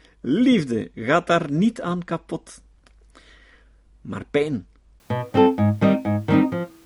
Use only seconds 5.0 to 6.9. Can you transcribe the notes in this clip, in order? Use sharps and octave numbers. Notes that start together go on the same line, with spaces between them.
B2
G3 C4 F4 A4
G#2
D#3 G3 C4 D#4
G#2
D#3 G3 C4 D#4
F3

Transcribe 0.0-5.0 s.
Liefde gaat daar niet aan kapot. Maar pijn